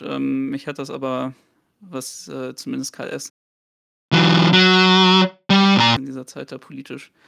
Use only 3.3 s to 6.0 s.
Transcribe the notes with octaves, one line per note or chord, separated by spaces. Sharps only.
E3 F#3
F#3
G3
A#2 A#5